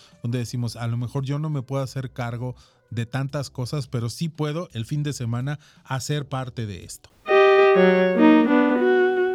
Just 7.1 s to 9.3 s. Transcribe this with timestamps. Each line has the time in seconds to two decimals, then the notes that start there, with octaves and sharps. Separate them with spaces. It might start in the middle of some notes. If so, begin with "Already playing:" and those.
7.27 G4 D#5
7.74 F#3 C#5
8.16 A#3 D#4
8.48 B3 D4
8.79 F#4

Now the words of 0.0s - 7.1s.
donde decimos, a lo mejor yo no me puedo hacer cargo de tantas cosas, pero sí puedo el fin de semana hacer parte de esto.